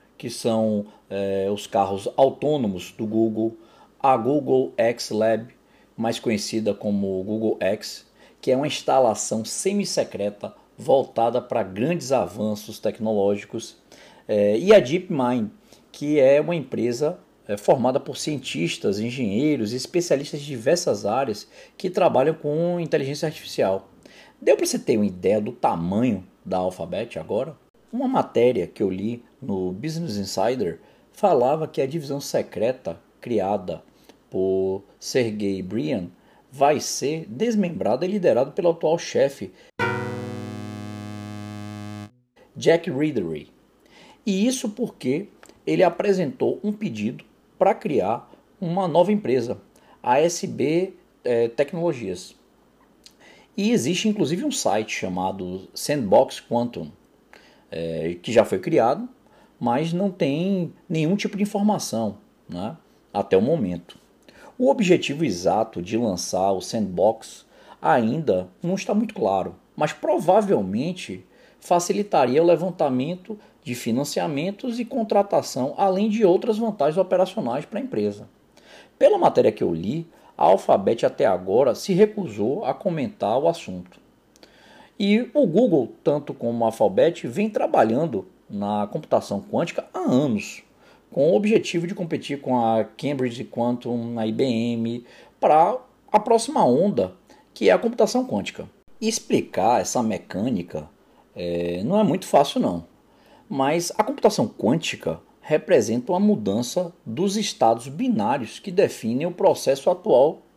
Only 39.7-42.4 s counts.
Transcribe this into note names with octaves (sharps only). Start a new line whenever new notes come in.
G#2 B2 A#4 B4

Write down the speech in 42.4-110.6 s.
Jack Reedery. E isso porque ele apresentou um pedido para criar uma nova empresa, ASB é, Tecnologias. E existe inclusive um site chamado Sandbox Quantum, é, que já foi criado, mas não tem nenhum tipo de informação né, até o momento. O objetivo exato de lançar o Sandbox ainda não está muito claro, mas provavelmente facilitaria o levantamento de financiamentos e contratação, além de outras vantagens operacionais para a empresa. Pela matéria que eu li, a Alphabet até agora se recusou a comentar o assunto. E o Google, tanto como a Alphabet, vem trabalhando na computação quântica há anos, com o objetivo de competir com a Cambridge Quantum, a IBM, para a próxima onda, que é a computação quântica. E explicar essa mecânica é, não é muito fácil não, mas a computação quântica representa uma mudança dos estados binários que definem o processo atual